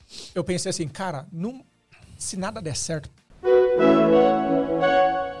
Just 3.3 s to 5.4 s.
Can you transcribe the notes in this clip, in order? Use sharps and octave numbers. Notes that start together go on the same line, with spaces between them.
F#4 B4
E3 A3 C#4 B4 E5
C#5 F#5
E3 C#4
C#5 F#5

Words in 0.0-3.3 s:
eu pensei assim, cara, não, se nada der certo,